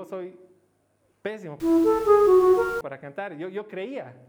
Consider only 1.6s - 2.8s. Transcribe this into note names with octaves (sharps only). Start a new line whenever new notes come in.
E4
A4
G#4
F#4
F#4
A#4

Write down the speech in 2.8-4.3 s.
para cantar. Yo, yo creía